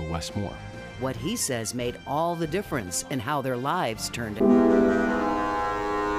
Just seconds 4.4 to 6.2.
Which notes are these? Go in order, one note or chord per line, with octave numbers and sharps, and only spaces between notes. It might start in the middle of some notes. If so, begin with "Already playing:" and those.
Already playing: G#3 B3 E4 G4
G#2
G2
G2
G#2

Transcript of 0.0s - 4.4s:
Wes Moore. What he says made all the difference in how their lives turned